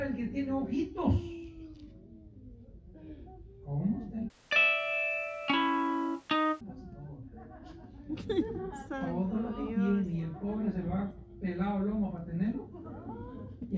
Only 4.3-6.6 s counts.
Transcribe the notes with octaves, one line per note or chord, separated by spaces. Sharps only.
D5 E5
C#4 E4
D#4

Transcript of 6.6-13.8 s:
pastor? Que Dios. tiene y el pobre se lo ha pelado el lomo para tenerlo. Y